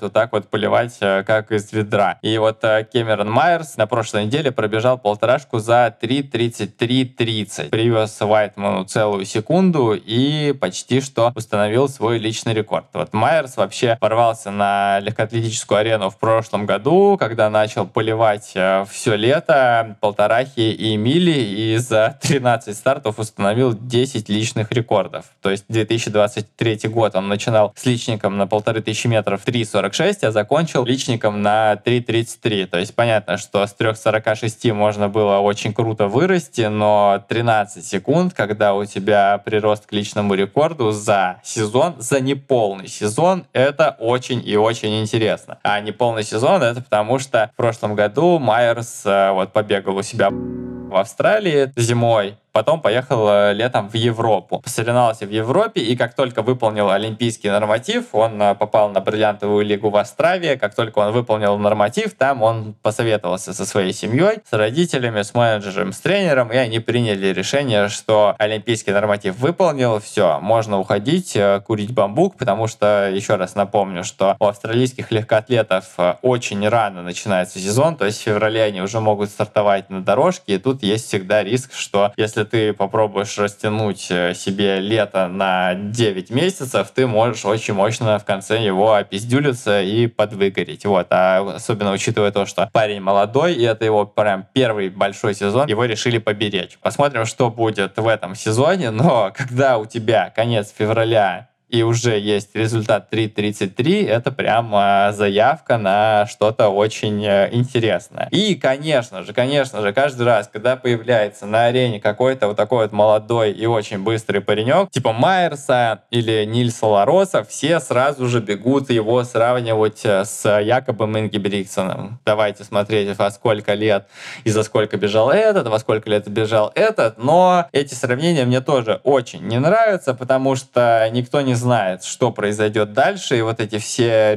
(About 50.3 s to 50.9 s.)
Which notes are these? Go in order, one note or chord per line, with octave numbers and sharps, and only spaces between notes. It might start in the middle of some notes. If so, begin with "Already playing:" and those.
Already playing: E2 B2 F#3 C#4 B4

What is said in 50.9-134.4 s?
в Австралии зимой, Потом поехал э, летом в Европу. Посоревновался в Европе, и как только выполнил олимпийский норматив, он э, попал на бриллиантовую лигу в Острове. Как только он выполнил норматив, там он посоветовался со своей семьей, с родителями, с менеджером, с тренером, и они приняли решение, что олимпийский норматив выполнил, все, можно уходить, э, курить бамбук, потому что, еще раз напомню, что у австралийских легкоатлетов очень рано начинается сезон, то есть в феврале они уже могут стартовать на дорожке, и тут есть всегда риск, что если ты попробуешь растянуть э, себе лето на 9 месяцев, ты можешь очень мощно в конце его опиздюлиться и подвыгореть. Вот. А особенно учитывая то, что парень молодой, и это его прям первый большой сезон, его решили поберечь. Посмотрим, что будет в этом сезоне, но когда у тебя конец февраля и уже есть результат 3.33, это прямо заявка на что-то очень э, интересное. И, конечно же, конечно же, каждый раз, когда появляется на арене какой-то вот такой вот молодой и очень быстрый паренек, типа Майерса или Нильса Лароса, все сразу же бегут его сравнивать э, с Якобом Ингебриксоном. Давайте смотреть, во сколько лет и за сколько бежал этот, во сколько лет бежал этот, но эти сравнения мне тоже очень не нравятся, потому что никто не знает, что произойдет дальше, и вот эти все